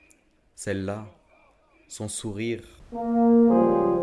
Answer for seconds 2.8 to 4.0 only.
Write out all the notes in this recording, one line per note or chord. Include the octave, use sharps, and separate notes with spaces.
A#3
C#2 F3 G3 G#4 C5